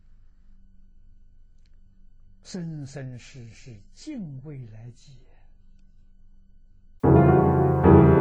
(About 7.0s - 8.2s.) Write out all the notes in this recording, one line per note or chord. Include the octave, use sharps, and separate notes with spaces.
F2 C#3 E3 G3 F#4
F4
F#4
F2 C#3 E3 G3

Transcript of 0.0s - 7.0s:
生生世世敬畏来记。